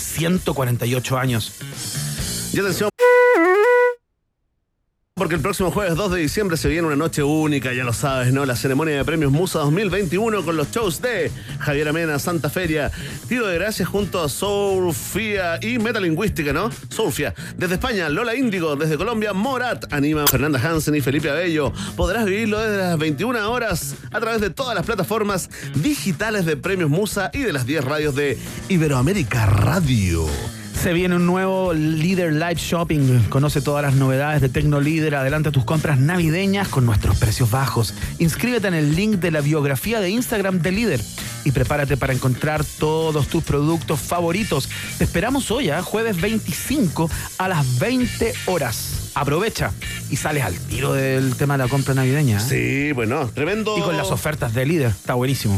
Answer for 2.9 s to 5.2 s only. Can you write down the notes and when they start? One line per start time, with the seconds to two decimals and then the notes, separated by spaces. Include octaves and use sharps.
3.00 B4
3.36 E4
3.45 F#4
3.55 G#4
3.64 B4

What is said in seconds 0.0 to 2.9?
148 años. Y atención